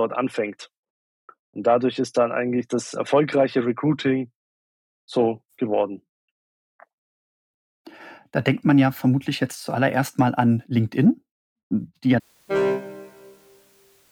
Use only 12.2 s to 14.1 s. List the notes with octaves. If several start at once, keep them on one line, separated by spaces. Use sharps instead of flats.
C3 D#3 G3